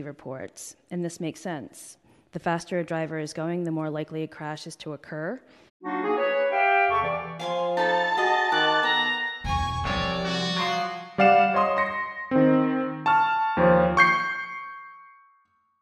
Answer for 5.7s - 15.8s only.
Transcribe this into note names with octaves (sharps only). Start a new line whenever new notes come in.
F#3 A#3 D4 D#4 F4 F#4
A#3 D#4 G#4
B4 C#5
G4 E5 F5 G5
E2 C3 B3 A4 A5 C#6
E3 D5
F3 F5 G#5 C6
D#4 A4 A5 B5
F#4 G#4 D#5
D#3 D6 F#6
B3 A4 A#5
E2 B2 G#5 C#6
C2 C3 F3 C#5 D5
F#4
F3 F#3 C6
G3 D5 F5 F#5 E7
C#5 D#5 C6 D#6
C6 A#6 C#7
D#3 C4
A5 C#6 F6
D#2 F3 C5 C#5
C#6 G6 C7